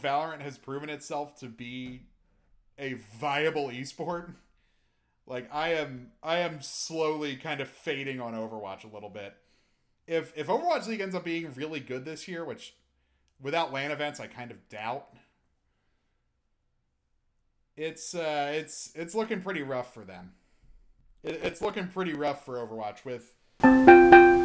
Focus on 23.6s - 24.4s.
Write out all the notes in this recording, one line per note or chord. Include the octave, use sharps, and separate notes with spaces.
C4 A5
F4 G5
F4 G5